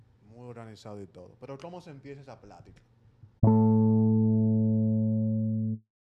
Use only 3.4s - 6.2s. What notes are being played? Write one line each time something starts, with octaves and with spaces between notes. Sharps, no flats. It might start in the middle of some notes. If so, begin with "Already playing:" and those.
A2 A3